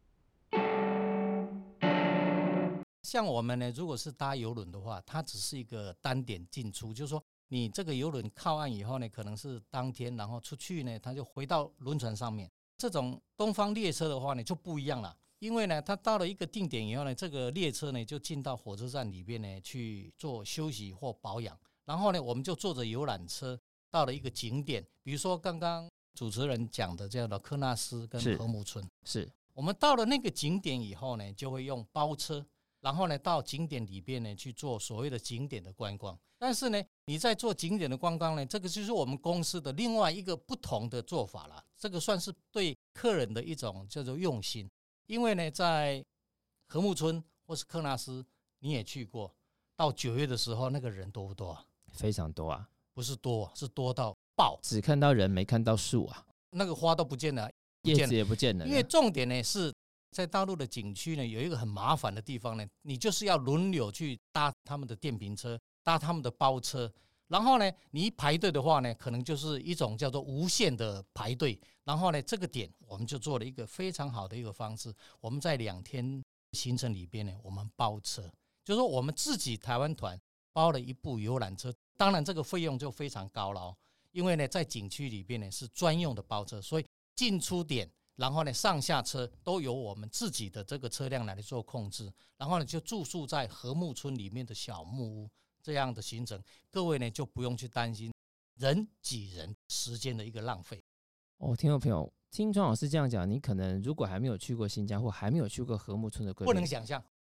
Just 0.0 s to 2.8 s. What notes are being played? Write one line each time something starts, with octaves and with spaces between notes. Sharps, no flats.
G3 F#4 A4
D#3 F3 F#3 D4 F#4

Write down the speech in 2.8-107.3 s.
像我们呢，如果是搭游轮的话，它只是一个单点进出，就是说你这个游轮靠岸以后呢，可能是当天，然后出去呢，它就回到轮船上面。这种东方列车的话呢，就不一样了。因为呢，它到了一个定点以后呢，这个列车呢就进到火车站里边呢去做休息或保养。然后呢，我们就坐着游览车到了一个景点，比如说刚刚主持人讲的这样的科纳斯跟和睦村。是，是我们到了那个景点以后呢，就会用包车，然后呢到景点里边呢去做所谓的景点的观光。但是呢，你在做景点的观光呢，这个就是我们公司的另外一个不同的做法了。这个算是对客人的一种叫做用心。因为呢，在和睦村或是克纳斯，你也去过。到九月的时候，那个人多不多啊？非常多啊，不是多，是多到爆。只看到人，没看到树啊。那个花都不见了，叶子也不见了。因为重点呢是在大陆的景区呢，有一个很麻烦的地方呢，你就是要轮流去搭他们的电瓶车，搭他们的包车。然后呢，你一排队的话呢，可能就是一种叫做无限的排队。然后呢，这个点我们就做了一个非常好的一个方式。我们在两天行程里边呢，我们包车，就是说我们自己台湾团包了一部游览车。当然，这个费用就非常高了哦，因为呢，在景区里边呢是专用的包车，所以进出点，然后呢上下车都由我们自己的这个车辆来做控制。然后呢，就住宿在和睦村里面的小木屋。这样的行程，各位呢就不用去担心人挤人时间的一个浪费。哦，听众朋友，听庄老师这样讲，你可能如果还没有去过新疆或还没有去过和睦村的贵宾，不能想象。